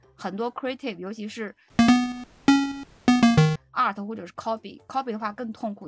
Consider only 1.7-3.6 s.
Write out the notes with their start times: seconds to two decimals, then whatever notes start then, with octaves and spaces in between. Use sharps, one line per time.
1.79 A#3
1.88 B3
2.48 C#4
3.08 B3
3.23 A#3
3.37 D#3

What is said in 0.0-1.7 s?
很多 creative，尤其是